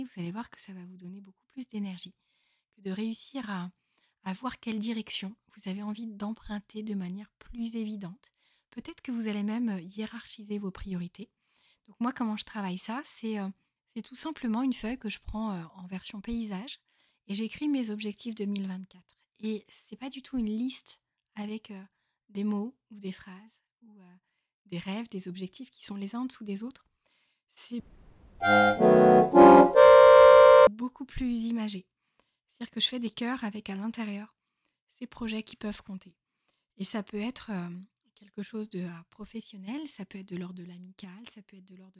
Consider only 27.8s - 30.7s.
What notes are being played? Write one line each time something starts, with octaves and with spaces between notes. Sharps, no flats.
G#2 F5 G5
D#3 F#3 A3 B3
F3 G3 C#4 D4 F4
A#4 C5 D5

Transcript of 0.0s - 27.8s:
vous allez voir que ça va vous donner beaucoup plus d'énergie, que de réussir à voir quelle direction vous avez envie d'emprunter de manière plus évidente. Peut-être que vous allez même, hiérarchiser vos priorités. Donc moi, comment je travaille ça? C'est, c'est tout simplement une feuille que je prends, heu, en version paysage et j'écris mes objectifs 2024 et c'est pas du tout une liste avec, heu, des mots ou des phrases des rêves, des objectifs qui sont les uns en dessous des autres. C'est